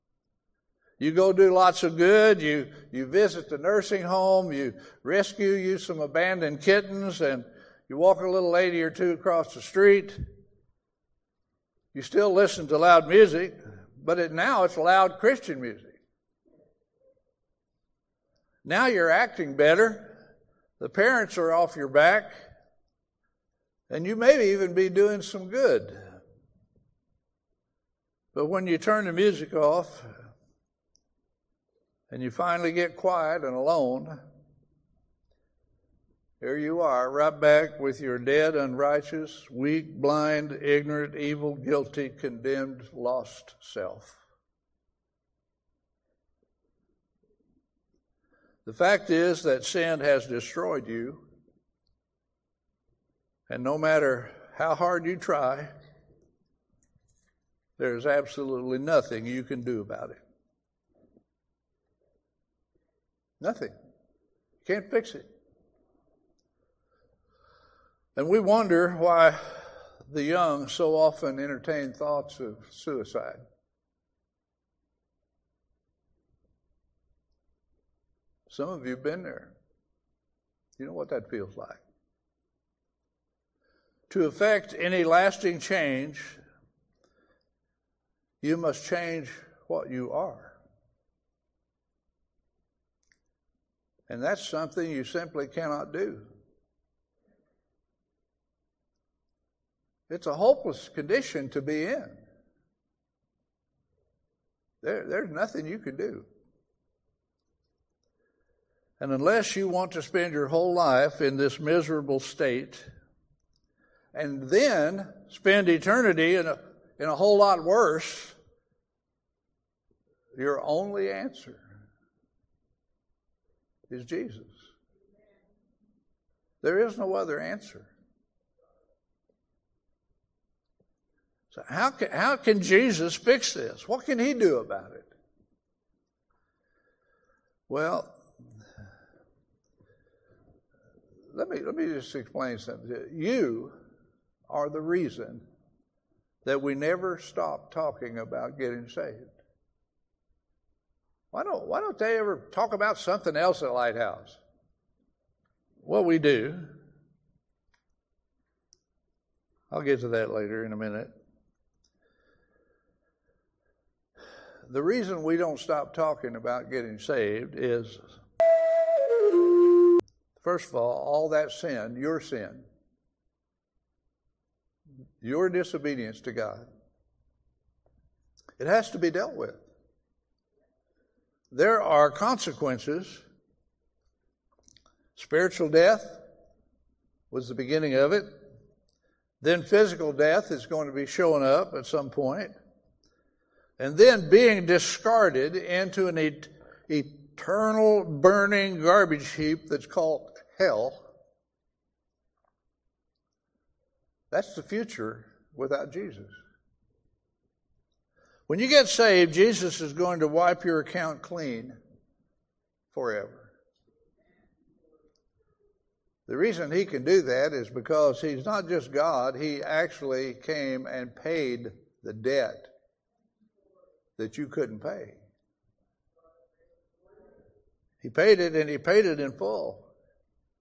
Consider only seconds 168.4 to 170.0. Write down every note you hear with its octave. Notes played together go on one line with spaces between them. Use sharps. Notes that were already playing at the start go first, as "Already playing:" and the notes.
Already playing: E5
C#5
A#4
G#4
F4